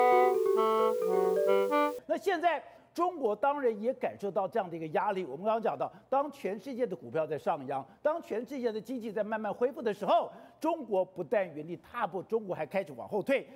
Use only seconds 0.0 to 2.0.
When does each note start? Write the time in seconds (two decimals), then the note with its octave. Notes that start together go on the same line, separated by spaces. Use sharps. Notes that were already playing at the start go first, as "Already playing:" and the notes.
Already playing: B3 G4 A4
0.12 F#4
0.23 G4
0.34 A4
0.46 G4
0.57 A3 A4
0.79 B4
1.02 F#3 A4
1.13 G4
1.25 A4
1.36 D5
1.47 G3 B4
1.70 D4